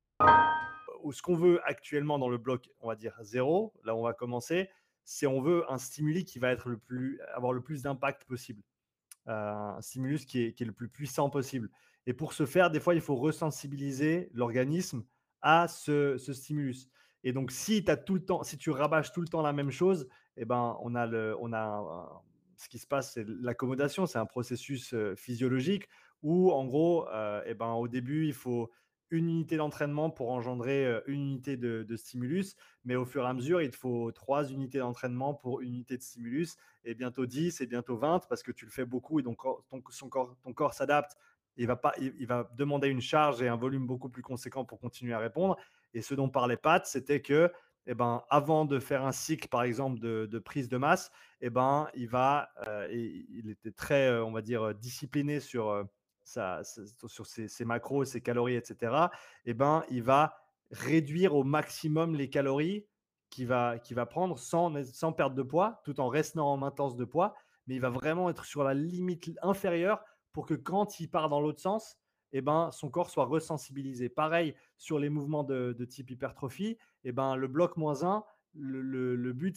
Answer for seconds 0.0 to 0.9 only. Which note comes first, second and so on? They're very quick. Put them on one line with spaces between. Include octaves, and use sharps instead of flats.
D#6 A#5 G6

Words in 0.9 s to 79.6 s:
ou ce qu'on veut actuellement dans le bloc, on va dire zéro, là on va commencer, c'est on veut un stimuli qui va être le plus, avoir le plus d'impact possible. Euh, un stimulus qui est, qui est, le plus puissant possible. Et pour ce faire, des fois, il faut resensibiliser l'organisme à ce, stimulus. Et donc, si, tu rabâches tout le temps la même chose, eh ben, on a, ce qui se passe, c'est l'accommodation, c'est un processus euh, physiologique où, en gros, euh, eh ben, au début, il faut une unité d'entraînement pour engendrer euh, une unité de, stimulus, mais au fur et à mesure, il te faut trois unités d'entraînement pour une unité de stimulus, et bientôt 10 et bientôt 20, parce que tu le fais beaucoup, et donc ton, corps, s'adapte, il va, pas, il, va demander une charge et un volume beaucoup plus conséquent pour continuer à répondre. Et ce dont parlait Pat, c'était que eh ben, avant de faire un cycle, par exemple, de, prise de masse, eh ben, il, va, euh, il était très, euh, on va dire, discipliné sur sur ses, macros, ses calories, etc., eh ben, il va réduire au maximum les calories qu'il va, va prendre sans, sans perdre de poids, tout en restant en maintenance de poids, mais il va vraiment être sur la limite inférieure pour que quand il part dans l'autre sens, eh ben, son corps soit resensibilisé. Pareil sur les mouvements de, type hypertrophie, eh ben, le bloc moins 1, le, but